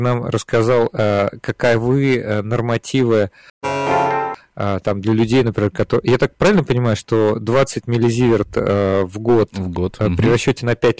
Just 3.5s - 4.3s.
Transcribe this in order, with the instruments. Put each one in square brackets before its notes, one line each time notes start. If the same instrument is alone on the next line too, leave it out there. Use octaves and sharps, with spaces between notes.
[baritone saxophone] C#3 [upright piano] C5 E5
[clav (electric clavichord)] F2 F4 [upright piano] G4 A4 G5
[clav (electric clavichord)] C4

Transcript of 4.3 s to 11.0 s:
там для людей, например, которые... Я так правильно понимаю, что 20 миллизиверт в год, в год. при расчете на 5